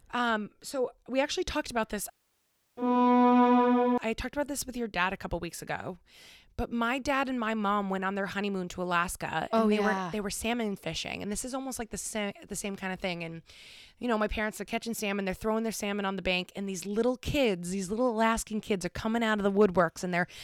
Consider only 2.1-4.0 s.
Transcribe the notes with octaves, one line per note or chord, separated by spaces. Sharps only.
B3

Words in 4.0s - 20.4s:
I talked about this with your dad a couple weeks ago. But my dad and my mom went on their honeymoon to Alaska, and Oh, they yeah. were they were salmon fishing, and this is almost like the same the same kind of thing. And you know, my parents are catching salmon, they're throwing their salmon on the bank, and these little kids, these little Alaskan kids, are coming out of the woodworks, and they're